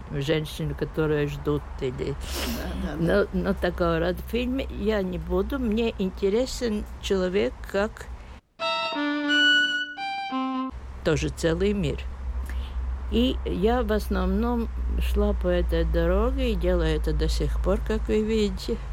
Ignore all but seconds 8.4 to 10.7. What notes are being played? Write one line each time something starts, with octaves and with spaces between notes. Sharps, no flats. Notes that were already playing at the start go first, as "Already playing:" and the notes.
E5 A#5
D4
F#6
G5
C4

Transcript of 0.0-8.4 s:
женщину, которую ждут. Или... Да, да, да. Но, но такого рода фильме я не буду. Мне интересен человек как